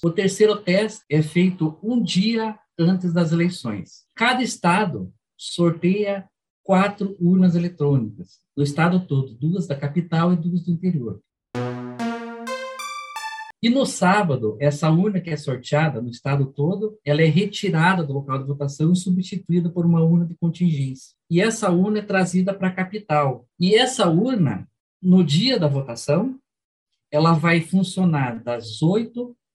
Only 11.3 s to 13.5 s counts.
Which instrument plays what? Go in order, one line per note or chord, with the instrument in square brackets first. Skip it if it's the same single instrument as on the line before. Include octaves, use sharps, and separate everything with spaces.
[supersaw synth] B2
A#3
C5
D6
A5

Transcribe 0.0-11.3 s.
O terceiro teste é feito um dia antes das eleições. Cada estado sorteia quatro urnas eletrônicas do estado todo, duas da capital e duas do interior.